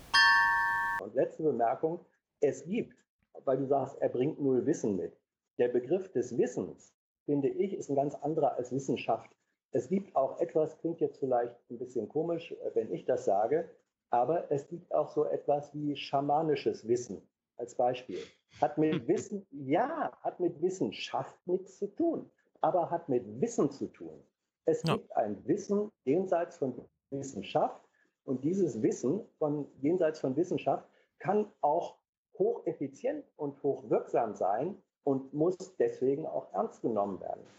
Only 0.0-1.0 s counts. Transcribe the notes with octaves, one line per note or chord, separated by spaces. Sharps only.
A#5 C#6 G6 A6 A#6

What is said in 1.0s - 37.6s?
Und letzte Bemerkung, es gibt, weil du sagst, er bringt null Wissen mit. Der Begriff des Wissens, finde ich, ist ein ganz anderer als Wissenschaft. Es gibt auch etwas, klingt jetzt vielleicht ein bisschen komisch, äh, wenn ich das sage, aber es gibt auch so etwas wie schamanisches Wissen als Beispiel. Hat mit Wissen, ja, hat mit Wissenschaft nichts zu tun, aber hat mit Wissen zu tun. Es Ja. gibt ein Wissen jenseits von Wissenschaft und dieses Wissen von jenseits von Wissenschaft kann auch hocheffizient und hochwirksam sein und muss deswegen auch ernst genommen werden.